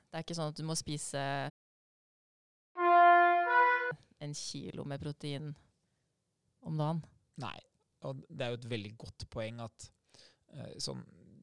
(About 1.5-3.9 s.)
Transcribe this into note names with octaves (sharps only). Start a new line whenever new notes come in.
F4
B4